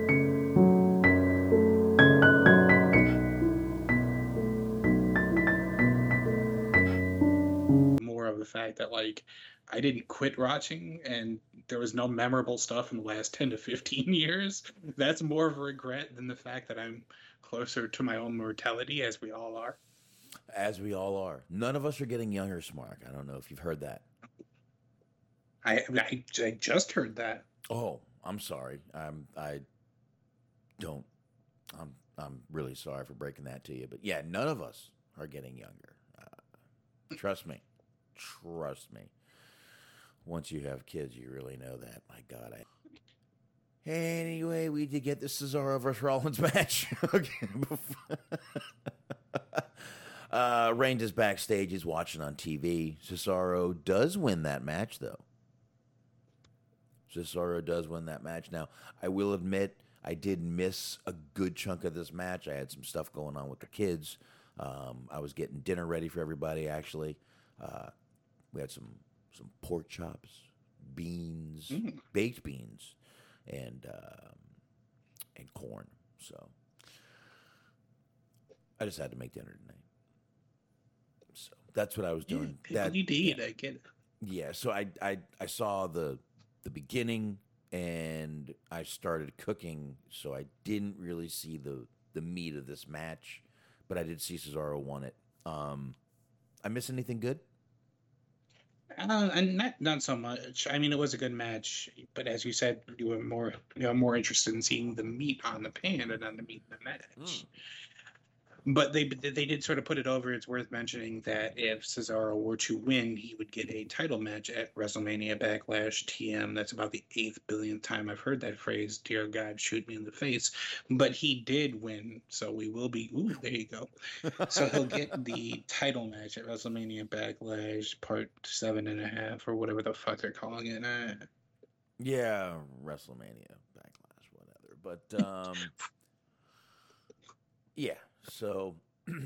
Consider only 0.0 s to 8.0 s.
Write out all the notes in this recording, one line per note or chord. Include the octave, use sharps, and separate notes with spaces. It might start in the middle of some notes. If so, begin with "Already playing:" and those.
Already playing: F#2 A3 B6
C#3 C#7
F#3
F#2 B6
A3
C#3 G#6
F#6
F#3 G#6
B6
B1 C#7
E4
B2 B6
A3
B1 B6
A6
E4 B6
A6
B2 B6
B6
A3
F#2 B6
D4
C#3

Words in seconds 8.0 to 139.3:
More of the fact that like I didn't quit watching and there was no memorable stuff in the last 10 to 15 years. That's more of a regret than the fact that I'm closer to my own mortality as we all are. As we all are. None of us are getting younger, Smark. I don't know if you've heard that. I I, I just heard that. Oh, I'm sorry. I'm I don't I'm I'm really sorry for breaking that to you, but yeah, none of us are getting younger. Uh, trust me. Trust me. Once you have kids, you really know that. My God, I. Anyway, we did get the Cesaro versus Rollins match. okay. uh, Reigns is backstage. He's watching on TV. Cesaro does win that match, though. Cesaro does win that match. Now, I will admit, I did miss a good chunk of this match. I had some stuff going on with the kids. Um, I was getting dinner ready for everybody. Actually, uh, we had some some pork chops, beans, baked beans, and um, and corn. So I just had to make dinner tonight. That's what I was doing. that you did. I get it. yeah, so I I I saw the the beginning and I started cooking, so I didn't really see the the meat of this match, but I did see Cesaro won it. Um, I miss anything good? Uh, and not not so much. I mean, it was a good match, but as you said, you were more you know more interested in seeing the meat on the pan and on the meat in the match. But they they did sort of put it over. It's worth mentioning that if Cesaro were to win, he would get a title match at WrestleMania Backlash TM. That's about the eighth billionth time I've heard that phrase. Dear God, shoot me in the face. But he did win, so we will be. Ooh, there you go. So he'll get the title match at WrestleMania Backlash Part Seven and a Half, or whatever the fuck they're calling it. Uh, Yeah, WrestleMania Backlash, whatever. But um, yeah, so